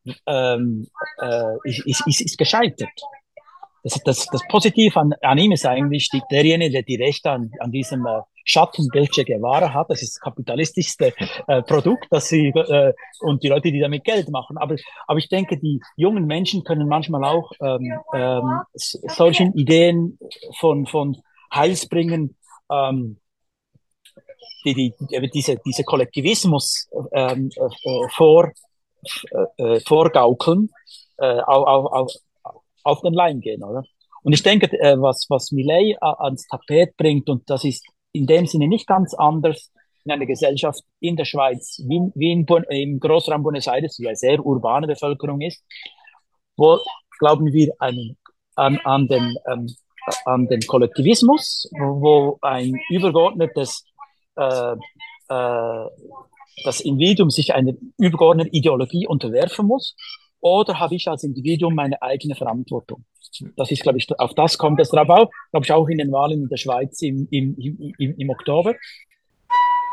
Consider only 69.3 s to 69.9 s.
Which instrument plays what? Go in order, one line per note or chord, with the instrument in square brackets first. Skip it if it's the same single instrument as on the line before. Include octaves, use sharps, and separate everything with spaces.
[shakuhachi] B5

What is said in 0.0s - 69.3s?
ähm, äh, ist, ist, ist gescheitert. Das, das, das Positive an, an ihm ist eigentlich die, derjenige, der die Rechte an, an diesem äh, Schattenbild Che Guevara hat. Das ist das kapitalistischste äh, Produkt, das sie äh, und die Leute, die damit Geld machen. Aber, aber ich denke, die jungen Menschen können manchmal auch ähm, ähm, solchen Ideen von, von Heilsbringen ähm, die, die, die, diese, diese Kollektivismus ähm, äh, vor, äh, äh vorgaukeln, äh, auf, auf, auf den Leim gehen, oder? Und ich denke, äh, was, was Millet ans Tapet bringt, und das ist in dem Sinne nicht ganz anders in einer Gesellschaft in der Schweiz, wie, wie in, im Großraum Buenos Aires, die eine sehr urbane Bevölkerung ist, wo glauben wir an, an, an, den, ähm, an den Kollektivismus, wo ein übergeordnetes äh, äh, das Individuum sich einer übergeordneten Ideologie unterwerfen muss oder habe ich als Individuum meine eigene Verantwortung? Das ist, glaube ich, auf das kommt es drauf auf, glaube ich, auch in den Wahlen in der Schweiz im, im, im, im Oktober.